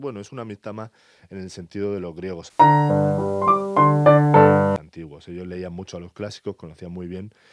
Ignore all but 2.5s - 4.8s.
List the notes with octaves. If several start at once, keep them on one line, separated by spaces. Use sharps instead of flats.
D3 A#5
G2
G3
C6
G3 D6
D3 C6
D3 D5
G2 A4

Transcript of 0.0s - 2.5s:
bueno, es una amistad más en el sentido de los griegos